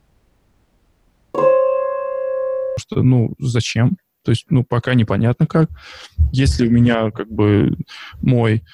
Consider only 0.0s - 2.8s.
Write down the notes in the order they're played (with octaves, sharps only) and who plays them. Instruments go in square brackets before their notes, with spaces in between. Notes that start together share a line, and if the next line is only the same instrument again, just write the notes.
[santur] C5 C#5